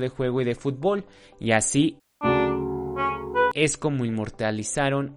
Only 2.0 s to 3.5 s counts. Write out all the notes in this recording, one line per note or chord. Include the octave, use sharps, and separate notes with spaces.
D2 C#3 F#3 D4
C#4
B4